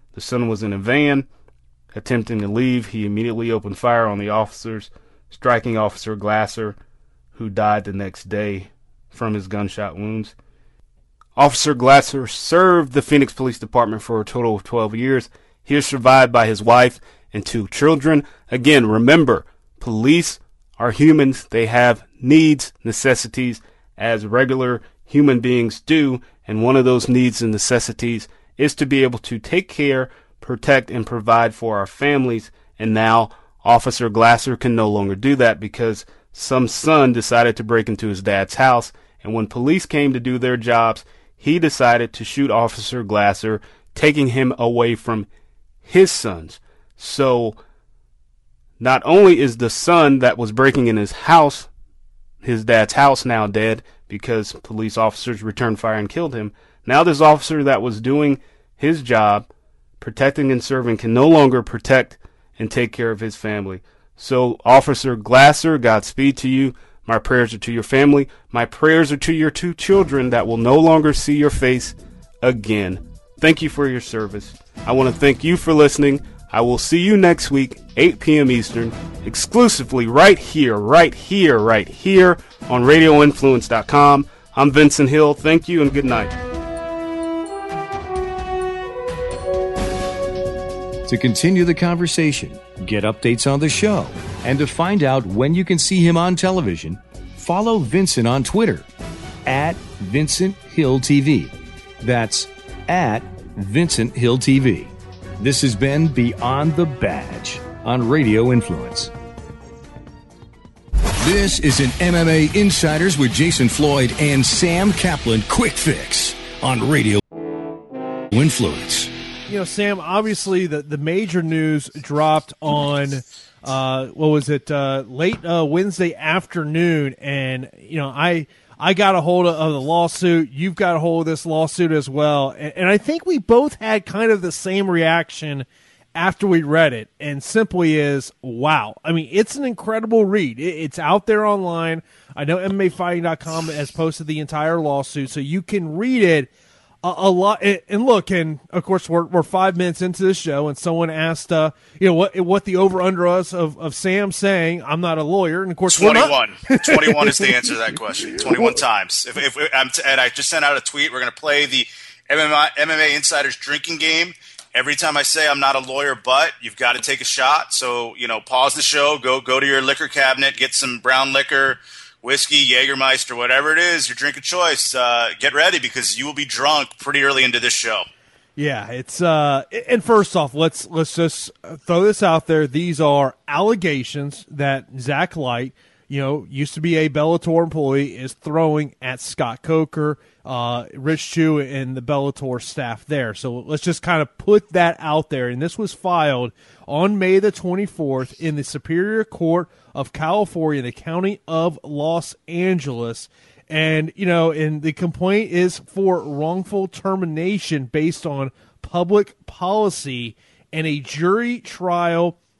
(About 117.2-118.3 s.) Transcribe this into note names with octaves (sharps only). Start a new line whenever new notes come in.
E2 D3 E3 A3
C3 D#3 F#3 C4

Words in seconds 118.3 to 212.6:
Influence you know, Sam, obviously the, the major news dropped on, uh, what was it, uh, late uh, Wednesday afternoon. And, you know, I. I got a hold of, of the lawsuit. You've got a hold of this lawsuit as well. And, and I think we both had kind of the same reaction after we read it. And simply is, wow. I mean, it's an incredible read. It, it's out there online. I know MMAfighting.com has posted the entire lawsuit, so you can read it a, a lot. And look, and of course, we're, we're five minutes into the show, and someone asked, uh, you know, what what the over under us of, of Sam saying, I'm not a lawyer. And of course, 21. 21 is the answer to that question. 21 times. If, if I'm t- and I just sent out a tweet, we're going to play the MMA, MMA Insiders drinking game. Every time I say I'm not a lawyer, but you've got to take a shot. So, you know, pause the show, go go to your liquor cabinet, get some brown liquor, whiskey, Jägermeister, whatever it is, your drink of choice. Uh, get ready because you will be drunk pretty early into this show. Yeah, it's uh and first off, let's let's just throw this out there. These are allegations that Zach Light, you know, used to be a Bellator employee, is throwing at Scott Coker, uh, Rich Chou, and the Bellator staff there. So let's just kind of put that out there. And this was filed on May the 24th in the Superior Court of California, the County of Los Angeles. And, you know, and the complaint is for wrongful termination based on public policy, and a jury trial